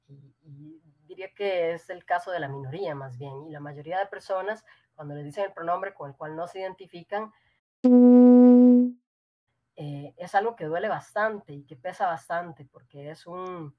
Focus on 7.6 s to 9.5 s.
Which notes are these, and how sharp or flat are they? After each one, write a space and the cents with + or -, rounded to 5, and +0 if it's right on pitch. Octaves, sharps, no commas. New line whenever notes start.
B3 +0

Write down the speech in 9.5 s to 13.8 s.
eh, es algo que duele bastante y que pesa bastante porque es, un,